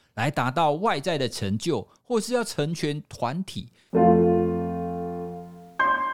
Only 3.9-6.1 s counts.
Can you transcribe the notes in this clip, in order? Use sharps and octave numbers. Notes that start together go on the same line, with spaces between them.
F2 A3 F4
C6 G6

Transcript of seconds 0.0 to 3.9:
来达到外在的成就，或是要成全团体。